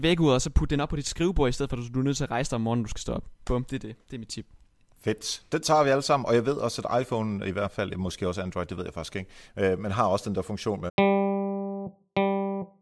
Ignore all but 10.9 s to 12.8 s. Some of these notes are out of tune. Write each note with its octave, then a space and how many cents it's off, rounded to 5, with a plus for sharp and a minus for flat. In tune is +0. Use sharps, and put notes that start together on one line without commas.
G3 +10
G3 +0